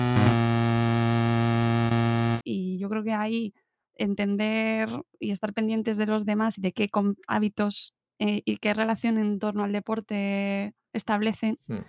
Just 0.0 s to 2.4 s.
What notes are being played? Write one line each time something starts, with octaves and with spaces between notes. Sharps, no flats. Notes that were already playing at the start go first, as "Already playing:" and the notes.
Already playing: B2
G#2
A#2
A#2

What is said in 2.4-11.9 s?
Y yo creo que ahí entender y estar pendientes de los demás y de qué hábitos eh, y qué relación en torno al deporte establecen, hmm.